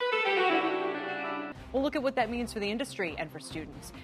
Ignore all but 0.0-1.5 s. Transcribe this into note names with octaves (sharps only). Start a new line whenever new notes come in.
B4
A4
G4
F#4
C#3 G3 D4 E4
G4
G4
C#3 G3 D4
F#4
E4